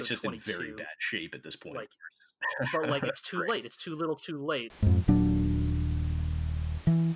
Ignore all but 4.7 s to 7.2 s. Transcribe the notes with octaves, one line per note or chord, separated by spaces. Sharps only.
F2 G#2
D#1 A#2 F#3 D4
E3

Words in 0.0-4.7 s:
It's just 22. in very bad shape at this point. Like, but like it's too right. late. It's too little, too late.